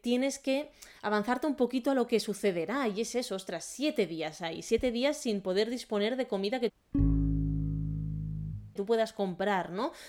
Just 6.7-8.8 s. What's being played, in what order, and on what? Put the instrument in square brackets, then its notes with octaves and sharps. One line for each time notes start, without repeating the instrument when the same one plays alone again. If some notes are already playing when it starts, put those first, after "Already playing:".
[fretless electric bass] G#1 C#4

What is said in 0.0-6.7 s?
tienes que avanzarte un poquito a lo que sucederá. Y es eso, ostras, siete días ahí, siete días sin poder disponer de comida que